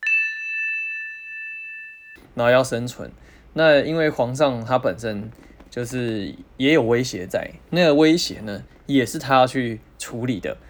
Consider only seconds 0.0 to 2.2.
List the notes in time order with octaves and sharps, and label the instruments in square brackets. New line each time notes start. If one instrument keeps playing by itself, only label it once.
[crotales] A6 E7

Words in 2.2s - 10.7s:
然后要生存。那因为皇上他本身就是也有威胁在，那个威胁呢，也是他要去处理的。